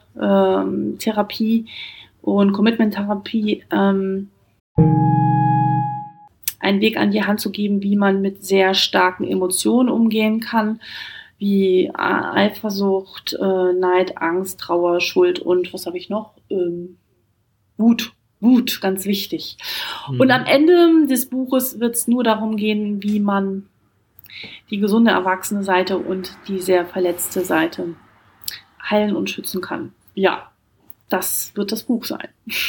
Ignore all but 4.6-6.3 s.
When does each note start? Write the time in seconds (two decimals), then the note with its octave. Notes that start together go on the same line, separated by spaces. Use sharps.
4.78 C3 D#3 F3 G3 G#5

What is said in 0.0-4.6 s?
ähm, Therapie, und Commitment-Therapie ähm,